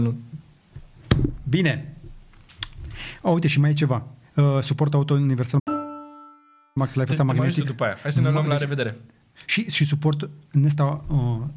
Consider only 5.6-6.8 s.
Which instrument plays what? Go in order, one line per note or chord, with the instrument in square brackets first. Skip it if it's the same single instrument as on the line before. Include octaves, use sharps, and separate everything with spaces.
[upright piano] D4 E6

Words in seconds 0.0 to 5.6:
nu. Bine. O, uite, și mai e ceva. Uh, suport auto universal